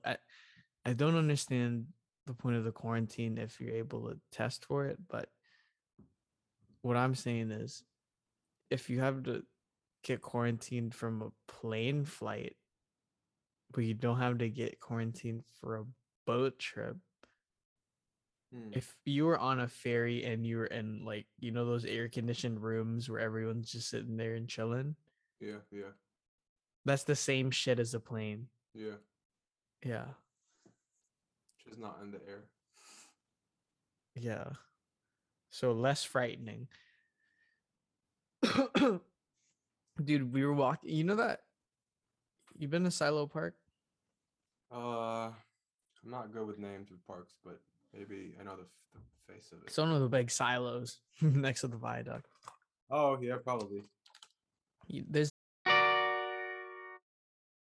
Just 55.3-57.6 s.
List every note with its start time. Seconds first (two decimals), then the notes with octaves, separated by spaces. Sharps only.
55.66 F#4 A#4 D5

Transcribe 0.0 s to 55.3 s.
I I don't understand the point of the quarantine if you're able to test for it, but what I'm saying is, if you have to get quarantined from a plane flight, but you don't have to get quarantined for a boat trip, Hmm. if you were on a ferry and you were in like you know those air conditioned rooms where everyone's just sitting there and chilling? Yeah, yeah, that's the same shit as a plane. Yeah. yeah. Just not in the air. yeah. So less frightening. Dude we were walking you know that you've been to silo park? Uh, I'm not good with names of parks, but maybe I know the, the face of it. it's one of the big silos next to the viaduct Oh yeah, probably. there's